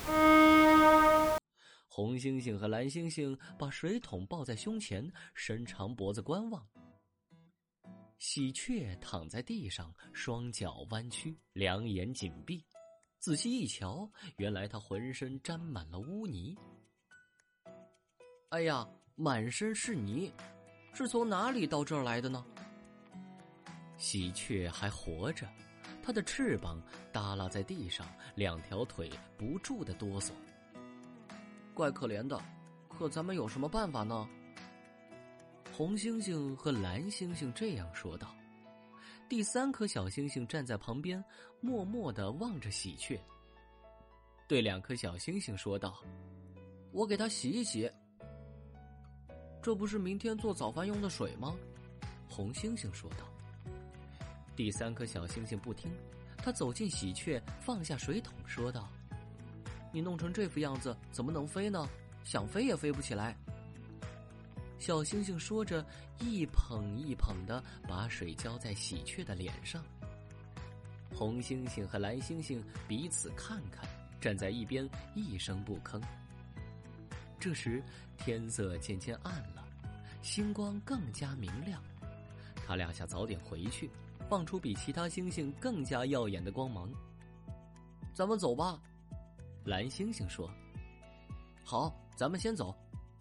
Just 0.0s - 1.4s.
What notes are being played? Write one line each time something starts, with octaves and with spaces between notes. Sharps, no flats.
D#4